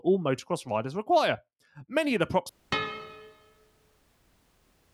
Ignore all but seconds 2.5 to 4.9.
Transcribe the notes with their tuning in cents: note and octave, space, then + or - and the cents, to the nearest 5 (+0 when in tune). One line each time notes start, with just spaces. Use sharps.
A4 -35 D#5 +10